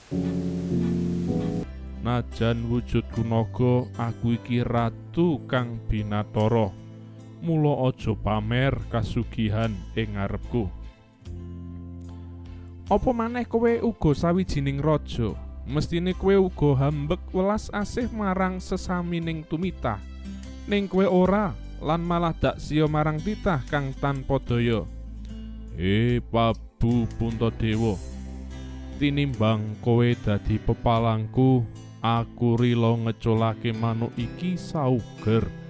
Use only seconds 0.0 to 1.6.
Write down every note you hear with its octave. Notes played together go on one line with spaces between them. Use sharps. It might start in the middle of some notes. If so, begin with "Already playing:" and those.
F1 F2 C#3 F#3
F1 F2 C3 F3 A#3
A1 G2 E3 G#3 B3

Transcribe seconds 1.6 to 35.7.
Najan wujudku naga, aku iki ratu kang binatara. Mula aja pamer kasugihan ing ngarepku. Apa maneh kowe uga sawijining raja? Mestine kowe uga hambek welas asih marang sesamining tumitah. Ning kowe ora lan malah dak sia marang titah kang tanpa daya. He Prabu Puntadewa. Tinimbang kowe dadi pepalangku, aku rila ngeculake manuk iki sauger